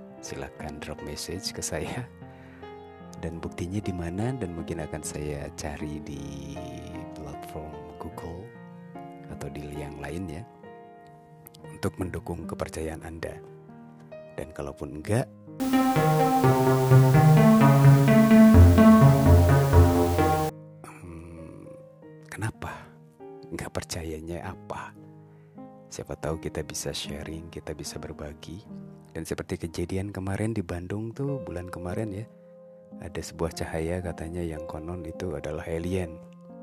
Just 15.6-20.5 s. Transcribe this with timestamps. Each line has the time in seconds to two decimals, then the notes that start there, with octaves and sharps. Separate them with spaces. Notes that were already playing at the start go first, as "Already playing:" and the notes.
Already playing: C4
15.73 C4
15.96 D#3
16.19 C4
16.44 C3
16.67 C3
16.91 C3
17.14 D#3
17.37 A3
17.61 C#3
17.84 C#3
18.08 A3
18.31 A3
18.54 F2
18.78 A3
19.01 C#3
19.26 F2
19.49 C#3
19.73 F2
19.95 F2
20.18 D#3